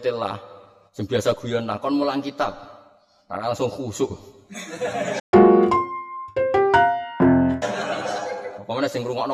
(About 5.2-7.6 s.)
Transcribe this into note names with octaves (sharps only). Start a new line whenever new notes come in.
F#3 G#3 A#3 F4 F#4
C6
C5
G4
F5 A#5 F#6
F2 C3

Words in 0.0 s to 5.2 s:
itu lah. Sing guyon nah kon mulang kitab. Karena langsung khusuk.